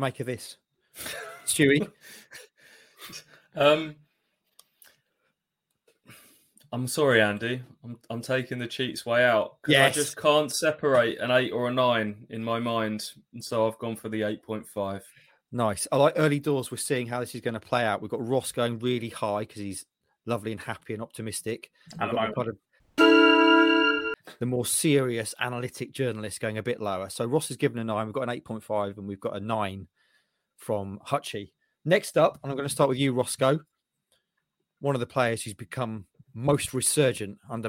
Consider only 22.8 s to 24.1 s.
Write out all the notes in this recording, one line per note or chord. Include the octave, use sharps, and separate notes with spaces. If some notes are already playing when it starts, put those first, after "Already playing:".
D4 E4 A4 F6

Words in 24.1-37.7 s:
the more serious analytic journalist going a bit lower. So Ross has given a nine. We've got an 8.5 and we've got a nine from Hutchie. Next up, and I'm going to start with you, Roscoe. One of the players who's become most resurgent under